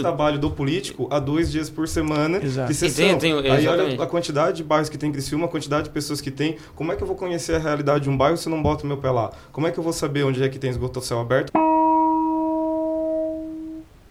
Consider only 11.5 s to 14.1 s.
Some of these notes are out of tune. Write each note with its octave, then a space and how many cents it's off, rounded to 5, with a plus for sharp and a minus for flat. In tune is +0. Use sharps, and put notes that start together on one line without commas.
D#4 +40